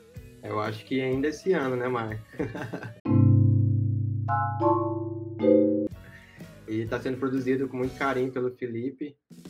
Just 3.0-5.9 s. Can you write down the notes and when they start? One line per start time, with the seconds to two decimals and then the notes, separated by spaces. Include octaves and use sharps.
3.05 G#2 C3 A3 C4 D4 E4
4.28 F5 G#5 C6 E6 F#6
4.60 E4 F4 D5 A5 C6 C#6
5.39 A3 D#4 F#4 G4 B4 C5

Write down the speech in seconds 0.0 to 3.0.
eu acho que ainda esse ano, né, Mar?